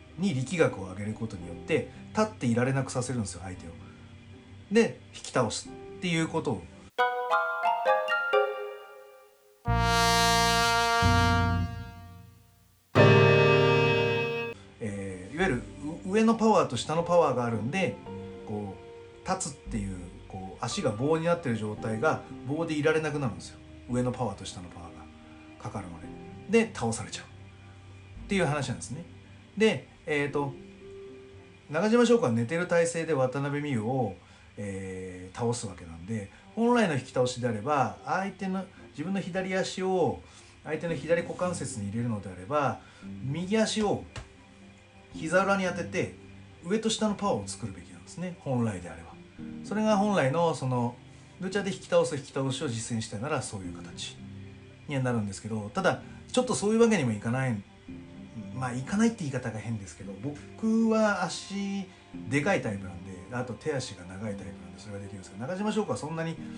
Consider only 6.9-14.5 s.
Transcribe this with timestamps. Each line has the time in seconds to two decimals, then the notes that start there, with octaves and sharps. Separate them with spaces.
6.99 B4 F#5 B5 D#6 F#6
7.30 E5 G#5 C6 D6 D#6 F6
7.63 F5 A5 A#5
7.86 C5 D#5 G#5 D6 G#6
8.08 F6 A#6 F7
8.33 G#4 C5 C#5 G5 D6
9.68 A#1 A#3
11.02 A#1 F#2 B3
12.95 D2 A2 C3 G#3 A#3 G4 D5